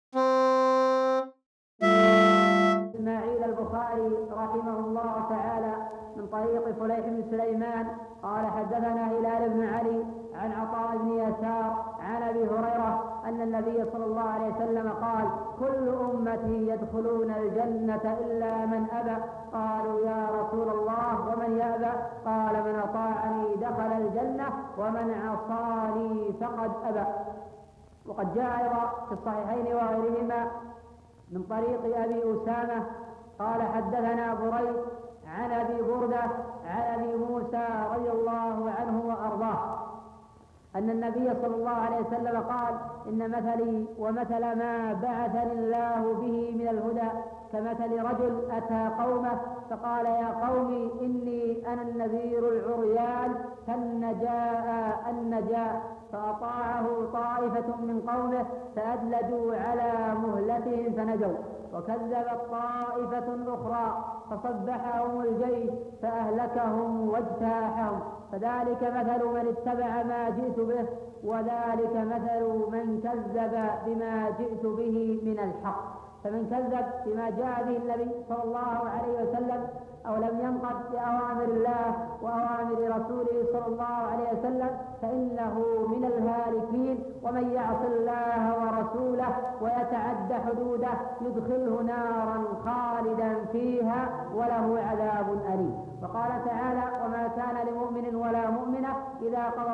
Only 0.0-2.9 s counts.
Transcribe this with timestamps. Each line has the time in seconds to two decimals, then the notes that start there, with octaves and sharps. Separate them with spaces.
0.15 C4
1.82 G3 A3 F4 E5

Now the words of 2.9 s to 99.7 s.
إسماعيل البخاري رحمه الله تعالى من طريق فليح بن سليمان. قال حدثنا هلال بن علي عن عطاء بن يسار عن أبي هريرة أن النبي صلى الله عليه وسلم قال كل أمتي يدخلون الجنة إلا من أبى. قالوا يا رسول الله ومن يأبى؟ قال من أطاعني دخل الجنة ومن عصاني فقد أبى. وقد جاء أيضا في الصحيحين وغيرهما من طريق أبي أسامة قال حدثنا بريد عن أبي بردة عن أبي موسى رضي الله عنه وأرضاه. أن النبي صلى الله عليه وسلم قال إن مثلي ومثل ما بعثني الله به من الهدى كمثل رجل أتى قومه فقال يا قوم إني أنا النذير العريان كالنجاء النجاء فأطاعه طائفة من قومه فأدلجوا على مهلتهم فنجوا. وكذبت طائفة أخرى فصبحهم الجيش فأهلكهم واجتاحهم. فذلك مثل من اتبع ما جئت به وذلك مثل من كذب بما جئت به من الحق. فمن كذب بما جاء به النبي صلى الله عليه وسلم أو لم ينقض بأوامر الله وأوامر رسوله صلى الله عليه وسلم فإنه من الهالكين ومن يعص الله ورسوله ويتعد حدوده يدخله نارا خالدا فيها وله عذاب أليم. وقال تعالى وما كان لمؤمن ولا مؤمنة إذا قضى